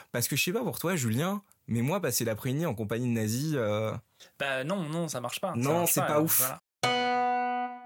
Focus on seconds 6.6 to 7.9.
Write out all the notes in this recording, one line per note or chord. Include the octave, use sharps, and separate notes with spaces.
B3